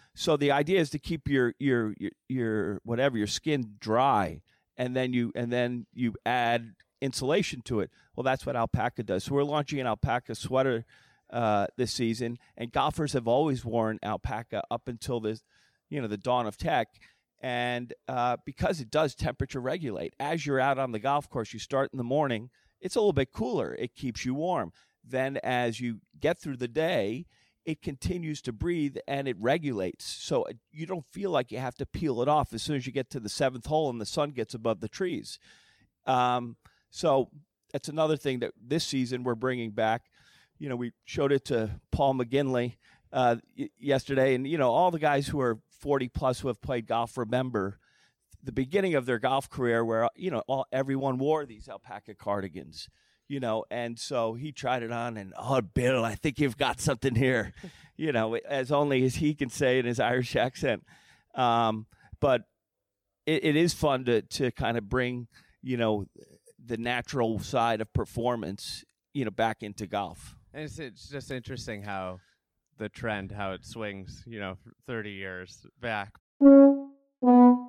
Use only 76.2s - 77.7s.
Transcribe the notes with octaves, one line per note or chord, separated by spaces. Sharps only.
C#4
B3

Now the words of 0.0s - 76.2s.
So the idea is to keep your your your, your whatever your skin dry, and then you and then you add insulation to it. Well, that's what alpaca does. So we're launching an alpaca sweater uh, this season, and golfers have always worn alpaca up until this, you know, the dawn of tech. And uh, because it does temperature regulate, as you're out on the golf course, you start in the morning, it's a little bit cooler. It keeps you warm. Then, as you get through the day, it continues to breathe and it regulates. So uh, you don't feel like you have to peel it off as soon as you get to the seventh hole and the sun gets above the trees. Um, so that's another thing that this season we're bringing back. You know, we showed it to Paul McGinley uh, yesterday, and you know, all the guys who are 40 plus who have played golf remember the beginning of their golf career where you know all everyone wore these alpaca cardigans you know and so he tried it on and oh bill i think you've got something here you know as only as he can say in his irish accent. Um, but it, it is fun to to kind of bring you know the natural side of performance you know back into golf. And it's, it's just interesting how the trend, how it swings, you know, 30 years back.